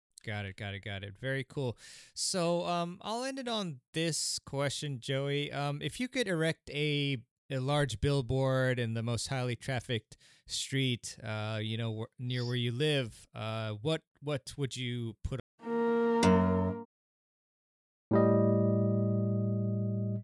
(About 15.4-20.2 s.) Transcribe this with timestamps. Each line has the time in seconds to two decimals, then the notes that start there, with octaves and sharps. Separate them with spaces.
15.64 A#3 A#4
16.23 F#2
18.11 A2 G3 D#5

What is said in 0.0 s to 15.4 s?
Got it, got it, got it. Very cool. So, um, I'll end it on this question, Joey. Um, if you could erect a a large billboard in the most highly trafficked street, uh, you know, near where you live, uh, what what would you put